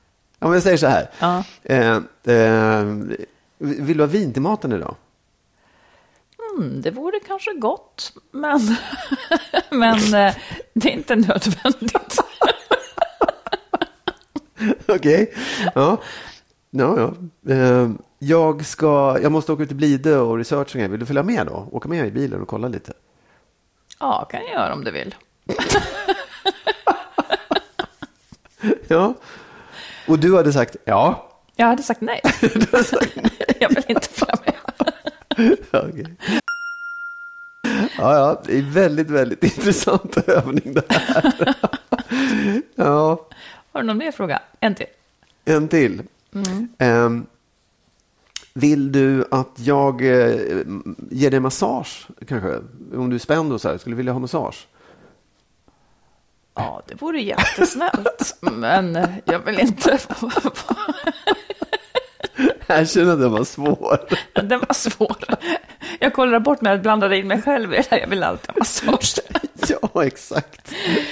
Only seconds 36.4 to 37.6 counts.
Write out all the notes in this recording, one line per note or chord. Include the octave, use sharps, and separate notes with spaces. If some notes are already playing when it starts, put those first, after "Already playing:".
F6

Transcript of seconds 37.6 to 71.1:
ja, ja, det är väldigt, väldigt intressant övning det här. ja, Har du någon mer fråga? En till. en till. Ehm, vill du att jag eh, ger dig massage kanske? Om du är spänd och så här, skulle du vilja ha massage? Ja, det vore jättesnällt. Men jag vill inte. Jag känner att den var svår. Den var svår. Jag kollar bort mig och blandade in mig själv i det här. Jag vill alltid ha massage. ja, exakt.